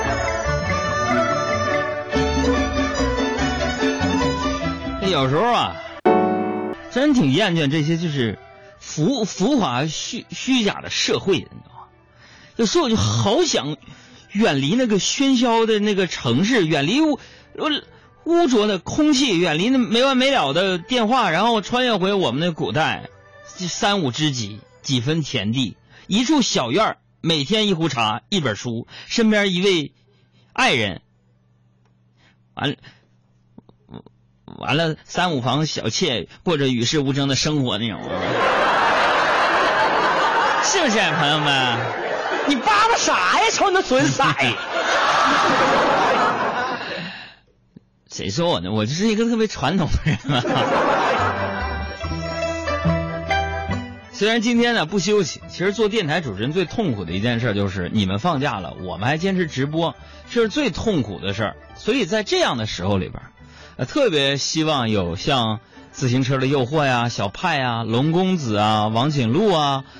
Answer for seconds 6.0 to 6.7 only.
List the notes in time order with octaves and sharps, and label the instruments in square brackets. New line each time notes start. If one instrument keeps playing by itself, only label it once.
[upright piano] G#2 F#3 A3 F#4 A4